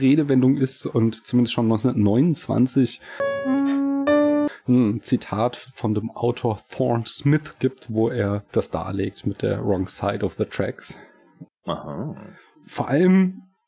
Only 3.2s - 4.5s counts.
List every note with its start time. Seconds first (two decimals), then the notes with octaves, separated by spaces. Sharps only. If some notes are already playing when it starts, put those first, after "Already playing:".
Already playing: C#5
3.44 C4
3.54 C#4
4.06 D4 D5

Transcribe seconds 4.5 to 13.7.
ein Zitat von dem Autor Thorne Smith gibt, wo er das darlegt mit der Wrong Side of the Tracks. Aha. Vor allem